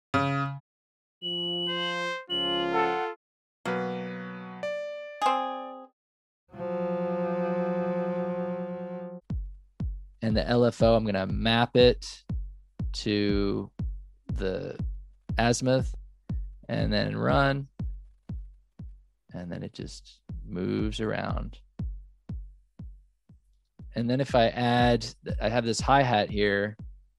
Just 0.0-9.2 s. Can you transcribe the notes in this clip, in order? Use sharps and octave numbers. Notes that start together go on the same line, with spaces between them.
C#3
F3 F#7
C5
C#2 F3 C#4 F4 F#7
A4 F#5
B2 F#3 A#3 B4
D5
C4 G#4
F3 F#3